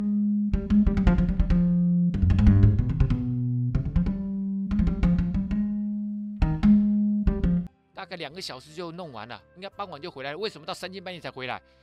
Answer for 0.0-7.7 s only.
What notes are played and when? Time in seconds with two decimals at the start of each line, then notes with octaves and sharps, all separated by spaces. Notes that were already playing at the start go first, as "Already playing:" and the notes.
Already playing: G#3
0.53 G3
0.70 G#3
0.87 G3
0.97 G3
1.07 F3
1.18 F3
1.29 G3
1.40 G3
1.50 F3
2.14 G2
2.22 F2
2.30 G2
2.39 G#2
2.47 G2
2.63 G#2
2.79 B2
2.89 D#3
3.00 C3
3.10 B2
3.75 C3
3.85 D3
3.96 F3
4.06 G3
4.71 G#3
4.79 F3
4.87 G3
5.03 F3
5.19 F3
5.34 G3
5.51 G#3
6.42 D#3
6.63 G#3
7.27 G3
7.44 F3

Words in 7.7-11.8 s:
大概两个小时就弄完了，应该傍晚就回来了，为什么到三更半夜才回来？”